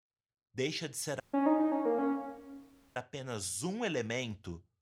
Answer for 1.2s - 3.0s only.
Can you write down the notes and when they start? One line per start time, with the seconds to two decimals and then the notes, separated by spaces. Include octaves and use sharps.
1.33 C#4
1.46 D#4
1.59 D#4
1.72 C#4
1.85 A#3
1.98 C#4